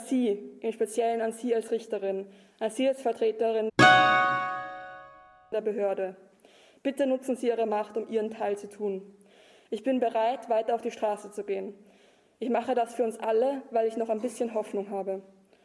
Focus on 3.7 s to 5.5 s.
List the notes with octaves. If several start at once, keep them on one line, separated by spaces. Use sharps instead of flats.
C#5 D#5 F#5